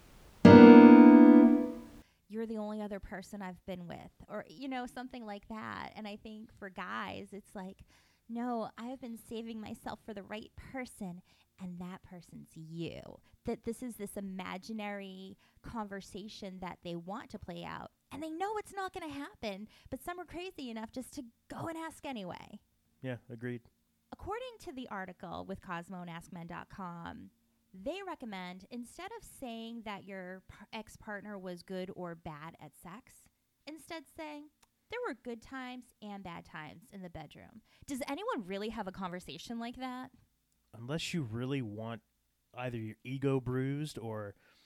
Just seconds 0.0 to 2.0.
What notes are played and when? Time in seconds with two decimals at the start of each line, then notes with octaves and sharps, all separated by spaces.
0.45 A#3 B3 D4 E4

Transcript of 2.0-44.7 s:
you're the only other person I've been with or you know something like that. And I think for guys it's like no, I've been saving myself for the right person and that person's you. That this is this imaginary conversation that they want to play out and they know it's not going to happen, but some are crazy enough just to go and ask anyway. Yeah, agreed. According to the article with Cosmo and AskMen.com, they recommend instead of saying that your par- ex partner was good or bad at sex, instead saying there were good times and bad times in the bedroom. Does anyone really have a conversation like that? unless you really want either your ego bruised or